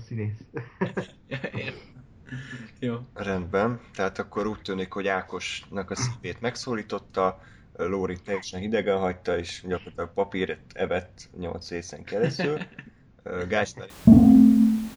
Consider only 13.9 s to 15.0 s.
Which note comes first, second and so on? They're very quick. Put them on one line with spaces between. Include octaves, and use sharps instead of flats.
A3 C#4 C4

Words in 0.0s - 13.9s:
színész. Jó. Rendben, tehát akkor úgy tűnik, hogy Ákosnak a szívét megszólította, Lóri teljesen hidegen hagyta, és gyakorlatilag papírt evett 8 részen keresztül. Gáspár